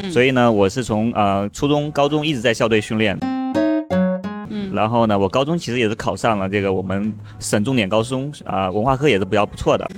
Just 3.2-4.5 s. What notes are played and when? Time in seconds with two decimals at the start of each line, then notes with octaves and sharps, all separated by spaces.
3.22 C4
3.55 D#4 C#5 E5
3.90 F#3 C#5 F5
4.24 G#3